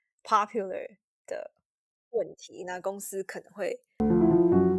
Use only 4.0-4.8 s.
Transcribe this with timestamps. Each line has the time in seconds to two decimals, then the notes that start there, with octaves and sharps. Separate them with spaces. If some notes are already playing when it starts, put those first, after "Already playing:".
Already playing: D2
4.10 F3
4.21 E4
4.31 F3
4.51 F#2 F#4